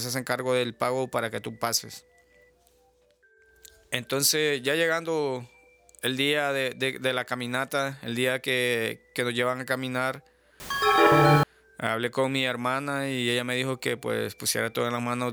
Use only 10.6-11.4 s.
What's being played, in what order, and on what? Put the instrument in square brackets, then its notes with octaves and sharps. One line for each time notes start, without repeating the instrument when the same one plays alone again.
[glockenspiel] C#6 G#6
[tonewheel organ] G#4 G5 [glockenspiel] E6 A6
[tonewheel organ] E4 A#4 D5 [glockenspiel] G#5
[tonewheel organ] D3 G5
[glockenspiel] F#6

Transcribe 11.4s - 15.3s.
hablé con mi hermana y ella me dijo que pues pusiera todo en las manos